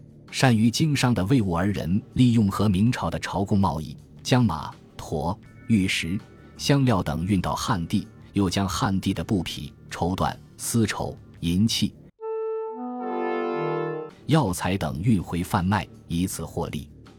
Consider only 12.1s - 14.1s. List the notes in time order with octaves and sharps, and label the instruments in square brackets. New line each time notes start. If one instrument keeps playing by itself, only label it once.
[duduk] A4
B3
[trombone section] G3 F4 A4
[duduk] D#3